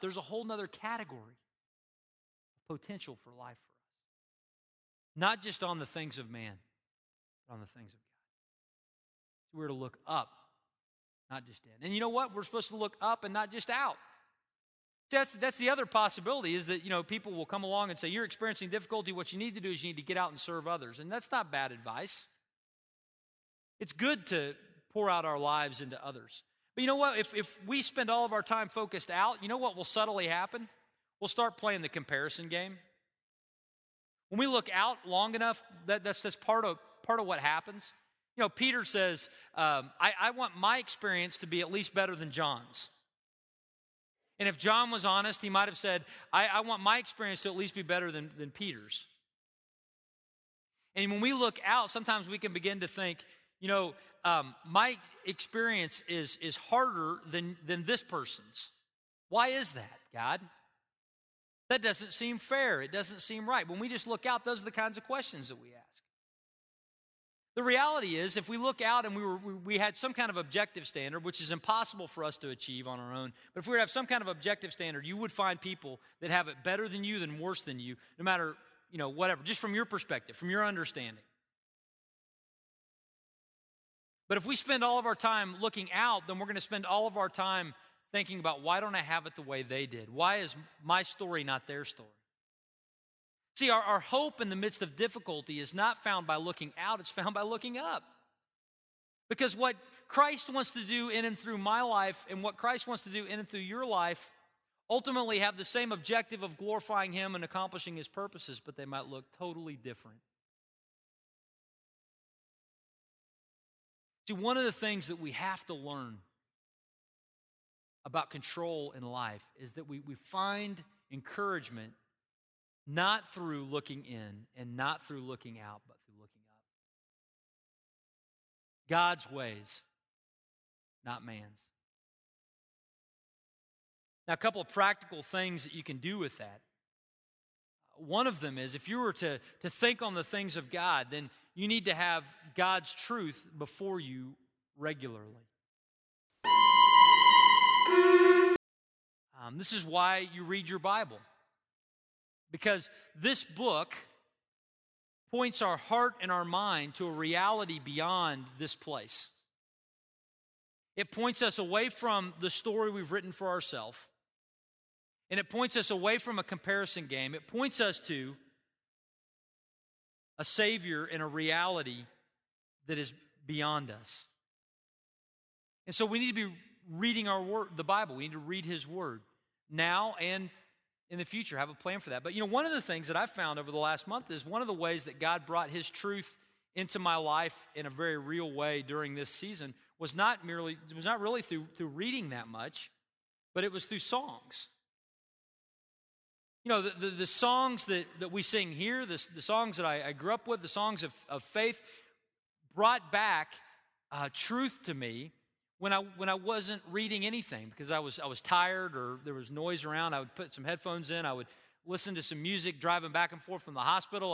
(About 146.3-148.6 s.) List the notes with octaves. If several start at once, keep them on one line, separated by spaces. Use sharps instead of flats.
B5 C6
F4 F#4